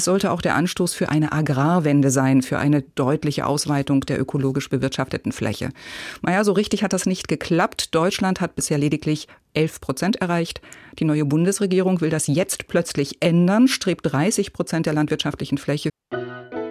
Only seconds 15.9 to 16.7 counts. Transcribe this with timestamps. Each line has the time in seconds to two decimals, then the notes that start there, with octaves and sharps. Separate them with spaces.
16.12 B2 F4 D#5 F#6
16.52 B3 E4 A4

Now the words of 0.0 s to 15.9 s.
sollte auch der Anstoß für eine Agrarwende sein, für eine deutliche Ausweitung der ökologisch bewirtschafteten Fläche. Naja, so richtig hat das nicht geklappt. Deutschland hat bisher lediglich 11 Prozent erreicht. Die neue Bundesregierung will das jetzt plötzlich ändern, strebt 30 Prozent der landwirtschaftlichen Fläche